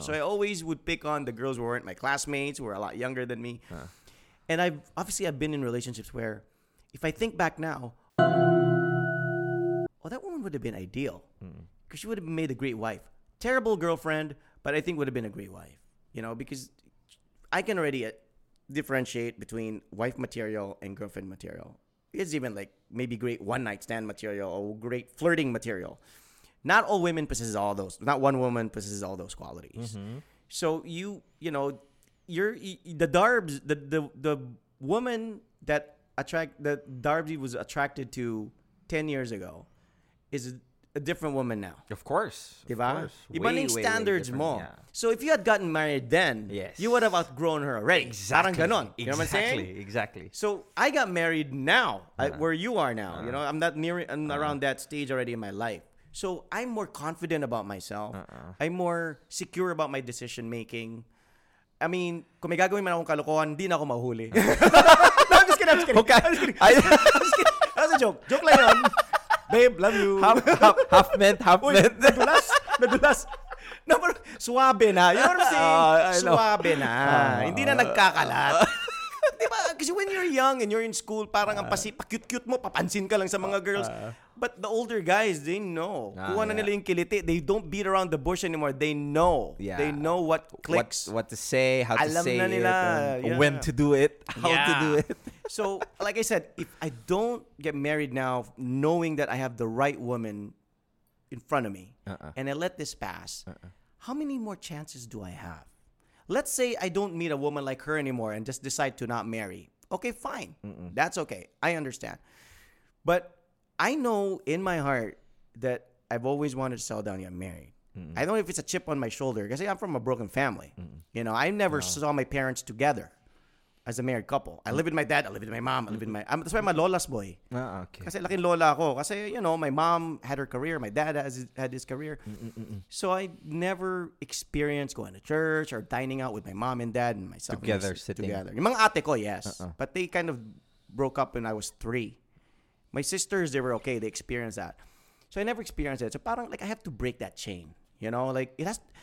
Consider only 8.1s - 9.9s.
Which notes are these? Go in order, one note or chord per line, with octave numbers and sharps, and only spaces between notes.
C3 E3 F4 E5 F#5 F#6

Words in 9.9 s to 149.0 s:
oh, that woman would have been ideal. Because she would have made a great wife. Terrible girlfriend, but I think would have been a great wife. You know, because I can already uh, differentiate between wife material and girlfriend material. It's even like maybe great one night stand material or great flirting material. Not all women possesses all those. Not one woman possesses all those qualities. Mm-hmm. So you you know you're the Darbs the the the woman that attract that Darby was attracted to ten years ago is a different woman now. Of course. of Diba? course. Iba na Way, yung way, way standards different, mo. yeah. So if you had gotten married then, Yes. you would have outgrown her already. Parang ganon. You know what I'm saying? Exactly. Exactly. So I got married now, I- Uh-huh. where you are now. You know, I'm not near, I'm around that stage already in my life. So I'm more confident about myself. Uh-uh. I'm more secure about my decision making. I mean, kung may gagawin man akong kalokohan, hindi na ako mahuli. no, I'm just kidding. I'm just kidding. Okay. I'm just kidding. I'm just kidding. That's a joke. Joke lang yun. Babe, love you. half, half, half meant, half Uy, meant. nadulas. Nadulas. Pero suwabe na. You know what I'm saying? Ah, I know. suwabe na. Hindi na nagkakalat. Di ba? Kasi when you're young and you're in school, parang ang ah. pasi, pa-cute-cute mo, papansin ka lang sa mga ah, girls. Ah. But the older guys, they know. Ah, Kuha na yeah. nila yung kiliti. They don't beat around the bush anymore. They know. Yeah. They know what clicks. What, what to say, how Alam to say na nila, it, yeah. when to do it, how to do it. so, like I said, if I don't get married now, knowing that I have the right woman in front of me, Uh-uh. and I let this pass, uh-uh. how many more chances do I have? Let's say I don't meet a woman like her anymore and just decide to not marry. Okay, fine. That's okay. I understand. But I know in my heart that I've always wanted to settle down and get married. I don't know if it's a chip on my shoulder because I'm from a broken family. You know, I never saw my parents together as a married couple. I live with my dad, I live with my mom, I live with my. I'm, that's why I'm a lola's boy. Ah, okay. Kasi laking lola ako. Kasi, you know, my mom had her career, my dad has had his career. Mm, mm, mm, so I never experienced going to church or dining out with my mom and dad and myself. and my Together, sitting. Together. Yung mga ate ko, yes. Uh-uh. But they kind of broke up when I was three. My sisters, they were okay. They experienced that. So I never experienced it. So parang like I have to break that chain. You know, like it has.